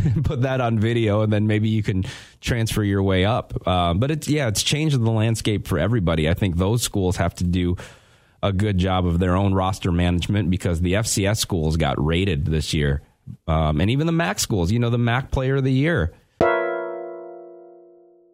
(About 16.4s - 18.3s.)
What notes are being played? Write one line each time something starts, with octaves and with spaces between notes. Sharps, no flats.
F4 A#4 B4 C#5 E5 F5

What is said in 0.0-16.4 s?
put that on video, and then maybe you can transfer your way up. Uh, but it's yeah, it's changed the landscape for everybody. I think those schools have to do a good job of their own roster management because the FCS schools got rated this year, um, and even the MAC schools. You know, the MAC Player of the Year,